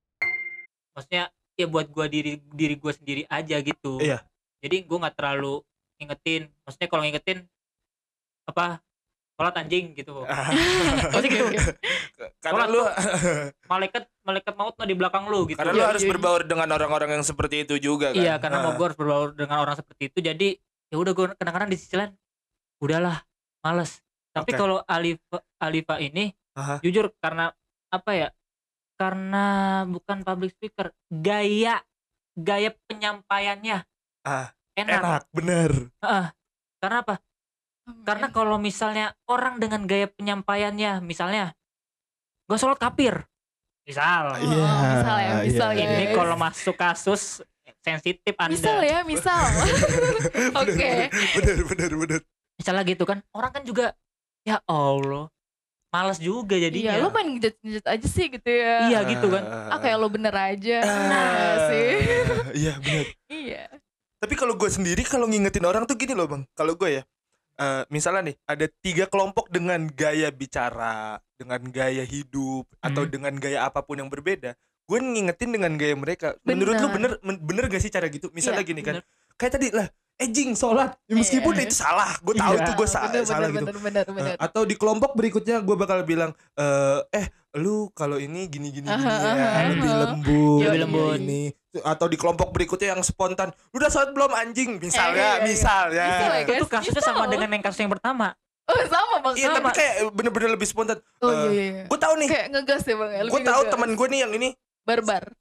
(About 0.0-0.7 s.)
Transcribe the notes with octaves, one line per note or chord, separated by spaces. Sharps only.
C7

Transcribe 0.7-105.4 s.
maksudnya ya buat gua diri diri gua sendiri aja gitu Iya. jadi gua nggak terlalu ingetin maksudnya kalau ngingetin apa sholat anjing gitu maksudnya gitu karena Sholat lu malaikat malaikat maut mah di belakang lu gitu karena lu Iya, harus iya. berbaur dengan orang-orang yang seperti itu juga kan. iya karena mau Ah. gue harus berbaur dengan orang seperti itu jadi ya udah gue kadang-kadang di sisi lain udahlah males tapi Oke. kalau Alifa Alifa ini Aha. jujur karena apa ya karena bukan public speaker gaya gaya penyampaiannya Ah, enak, enak, bener. Heeh. karena apa? Karena kalau misalnya orang dengan gaya penyampaiannya misalnya gue sholat kafir. Misal. Oh, misal ya, misal ya. ini guys. kalau masuk kasus sensitif anda. Misal ya misal. Oke. Bener, bener, bener. misalnya gitu kan orang kan juga ya Allah malas juga iya jadinya lo main ngejat-ngejat aja sih gitu ya. Iya, gitu kan. ah. Kayak lo bener aja Ah, nah sih. Iya, bener. iya Tapi kalau gue sendiri kalau ngingetin orang tuh gini loh bang. Kalau gue ya, eh, misalnya nih ada tiga kelompok dengan gaya bicara, dengan gaya hidup atau Hmm. dengan gaya apa pun yang berbeda. Gue ngingetin dengan gaya mereka. Menurut lu bener men- bener gak sih cara gitu? Misalnya Iya, gini kan, bener. kayak tadi lah, ejing sholat. Ya, meskipun Iya. itu salah, gue tahu Iya. itu gue sa- bener salah bener gitu. bener bener bener Eh, atau di kelompok berikutnya gue bakal bilang eh eh lu kalau ini gini gini gini ya lebih aha. lembut Lebih lembut. ini atau di kelompok berikutnya yang spontan lu udah sholat belum anjing misalnya Eh, iya, iya. misal ya Misal ya, itu tuh kasusnya sama dengan yang kasus yang pertama oh sama bang iya sama. tapi kayak bener-bener lebih spontan oh iya iya gue tahu nih kayak ngegas ya bang ya gue tahu teman gue nih yang ini barbar